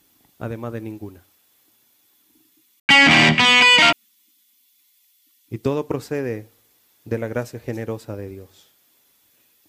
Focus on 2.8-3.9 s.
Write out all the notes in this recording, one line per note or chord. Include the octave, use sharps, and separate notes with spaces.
C#4
D#2 G3
B3
B4
D#4 F5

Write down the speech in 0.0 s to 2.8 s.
Además de ninguna.